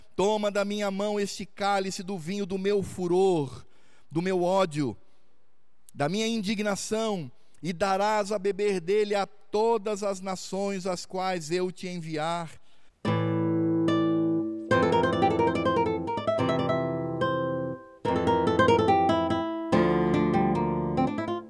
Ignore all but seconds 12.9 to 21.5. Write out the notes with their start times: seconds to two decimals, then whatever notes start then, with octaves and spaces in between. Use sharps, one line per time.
13.05 A2 E3 D5
13.88 D5
14.71 F2 E3 C5
14.82 A4
14.92 A#4
15.03 C5
15.13 D5
15.22 G4
15.30 A4
15.39 A#4
15.47 C5
15.55 D5
15.65 C5
15.76 A#4
15.86 A4
16.07 A#4
16.17 D5
16.27 E5
16.38 F2 C3 E3 D5
16.49 E5
16.59 D5
16.69 E5
17.21 C5
18.05 F2 E3 A#4
18.16 A4
18.27 A#4
18.47 A4
18.59 C5
18.68 A#4
18.79 A4
18.88 G4
19.09 E4
19.30 E4
19.72 D2 D3 F3
20.14 D4
20.34 G3
20.55 A#3
20.97 C4
21.07 D4
21.18 E4
21.28 F4